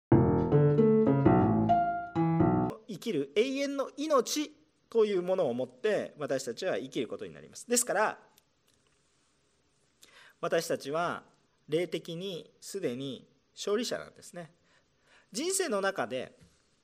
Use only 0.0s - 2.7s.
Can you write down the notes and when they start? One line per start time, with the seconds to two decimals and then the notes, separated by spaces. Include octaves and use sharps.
0.12 E1
0.52 D3
0.78 A3
1.07 C#3
1.25 B1
1.41 A1
1.69 F5
2.15 E3
2.40 B1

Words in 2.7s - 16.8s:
生きる永遠の命というものを持って私たちは生きることになります。ですから私たちは霊的にすでに勝利者なんですね。人生の中で